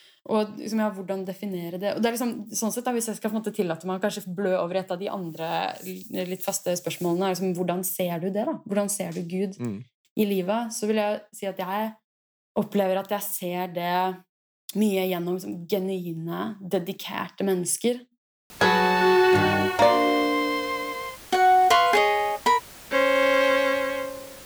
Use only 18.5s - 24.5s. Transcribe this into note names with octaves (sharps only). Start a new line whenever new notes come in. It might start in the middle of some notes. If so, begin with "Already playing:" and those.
F#3 F#4 G#4 B4 A5
G2 D#3
A#3 D4 A#4 C5 D5 C6
F#4 F#5
B4 F5 C6 C#6
G#4 C#5 D#5
A#4 B5
C#4 C5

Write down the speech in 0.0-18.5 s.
Og liksom, ja, hvordan definere det. Og det er liksom, sånn sett da, Hvis jeg skal på en måte tillate meg å kanskje blø over et av de andre litt faste spørsmålene, er liksom, hvordan ser du det? da? Hvordan ser du Gud Mm. i livet? Så vil jeg si at jeg opplever at jeg ser det mye gjennom liksom, genuine, dedikerte mennesker